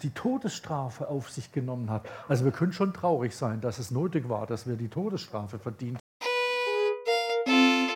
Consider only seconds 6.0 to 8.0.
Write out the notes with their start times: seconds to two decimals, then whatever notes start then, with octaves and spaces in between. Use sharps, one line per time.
6.22 B4
6.66 G#4
7.07 A#4 F5
7.46 C4 F4 A4